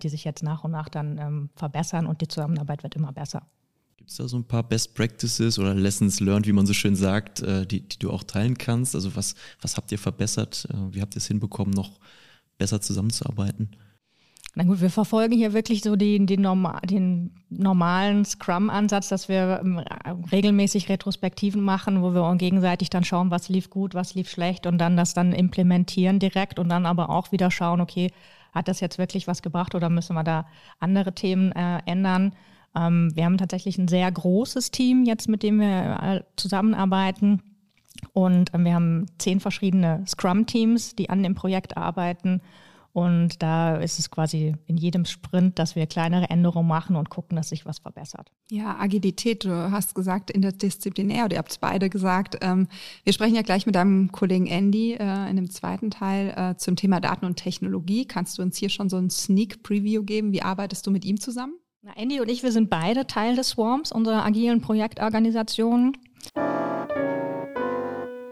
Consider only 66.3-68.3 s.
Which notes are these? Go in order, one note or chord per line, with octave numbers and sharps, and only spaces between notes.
C3 F3 A#3 C#4 D4 E4 D5
D5
C3 D#3 F#3 C#4 C#5
G2 D3 G3 B3 C4 F4 B4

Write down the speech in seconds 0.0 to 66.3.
die sich jetzt nach und nach dann ähm, verbessern und die Zusammenarbeit wird immer besser. Gibt es da so ein paar Best Practices oder Lessons learned, wie man so schön sagt, äh, die, die du auch teilen kannst? Also was, was habt ihr verbessert? Äh, wie habt ihr es hinbekommen, noch besser zusammenzuarbeiten? Na gut, wir verfolgen hier wirklich so den, den, norma den normalen Scrum-Ansatz, dass wir ähm, regelmäßig Retrospektiven machen, wo wir uns gegenseitig dann schauen, was lief gut, was lief schlecht und dann das dann implementieren direkt und dann aber auch wieder schauen, okay, hat das jetzt wirklich was gebracht oder müssen wir da andere Themen äh, ändern? Ähm, wir haben tatsächlich ein sehr großes Team jetzt, mit dem wir äh, zusammenarbeiten. Und äh, wir haben zehn verschiedene Scrum-Teams, die an dem Projekt arbeiten. Und da ist es quasi in jedem Sprint, dass wir kleinere Änderungen machen und gucken, dass sich was verbessert. Ja, Agilität, du hast gesagt interdisziplinär oder ihr habt es beide gesagt. Ähm, wir sprechen ja gleich mit deinem Kollegen Andy äh, in dem zweiten Teil äh, zum Thema Daten und Technologie. Kannst du uns hier schon so ein Sneak Preview geben? Wie arbeitest du mit ihm zusammen? Na, Andy und ich, wir sind beide Teil des Swarms, unserer agilen Projektorganisation.